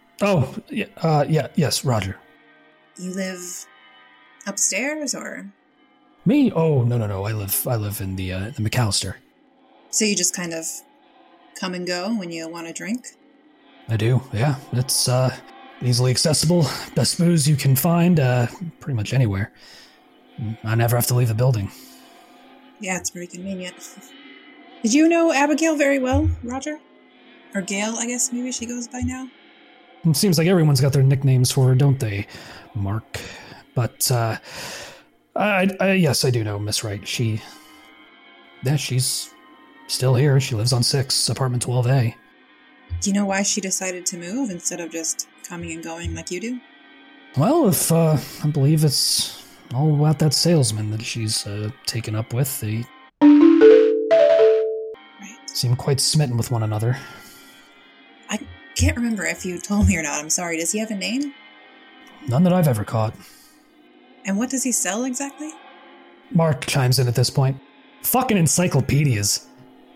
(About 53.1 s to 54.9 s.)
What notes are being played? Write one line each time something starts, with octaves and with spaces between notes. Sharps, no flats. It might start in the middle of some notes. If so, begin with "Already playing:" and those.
D4
E4
A4
B4
E5
D5
E5
A4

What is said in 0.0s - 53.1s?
Oh, yeah, uh, yeah, yes, Roger. You live upstairs, or Me? Oh, no, no, no. I live, I live in the uh, the McAllister. so you just kind of come and go when you want to drink? I do. Yeah, it's uh, easily accessible. Best booze you can find, uh, pretty much anywhere. I never have to leave the building. Yeah, it's very convenient. Did you know Abigail very well, Roger? Or Gail, I guess maybe she goes by now. It seems like everyone's got their nicknames for her, don't they, Mark? But uh, I, I yes, I do know Miss Wright. She, yeah, she's still here. She lives on six, apartment twelve A. Do you know why she decided to move instead of just coming and going like you do? Well, if uh, I believe it's all about that salesman that she's uh, taken up with, they